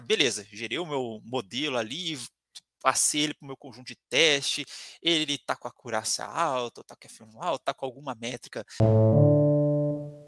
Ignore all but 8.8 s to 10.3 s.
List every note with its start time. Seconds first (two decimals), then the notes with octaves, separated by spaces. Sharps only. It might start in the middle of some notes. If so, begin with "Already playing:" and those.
Already playing: A2
9.12 D3